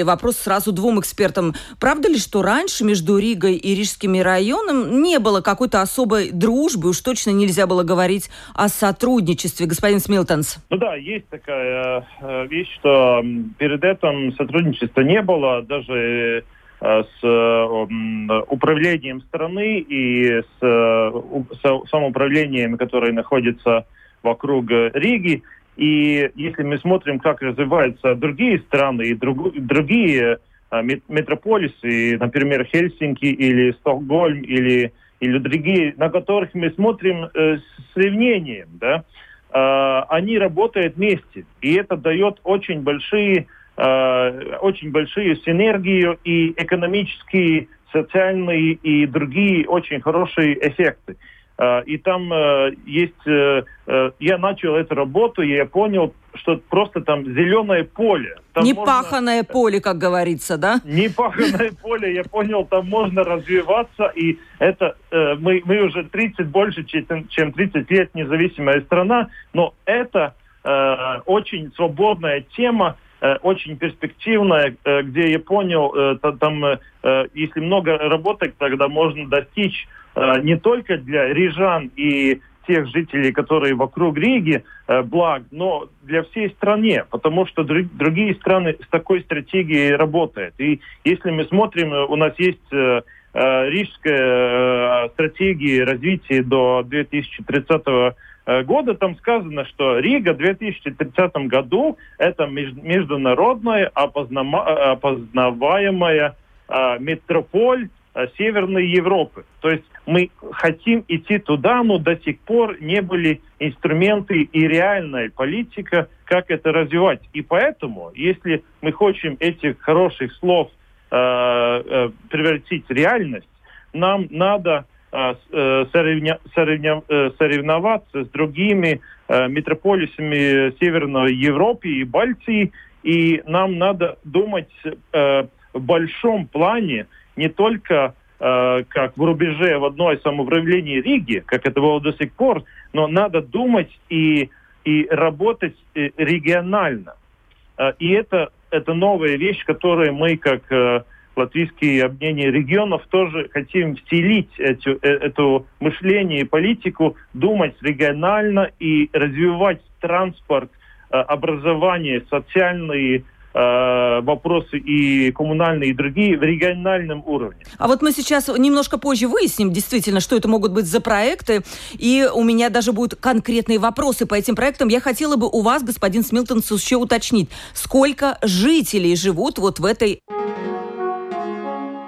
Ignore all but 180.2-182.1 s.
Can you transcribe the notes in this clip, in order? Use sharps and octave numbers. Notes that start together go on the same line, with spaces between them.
G#3 G#4
A#3
G#3
F#3
A#3 F#4
F#4
G#3 F4
C#4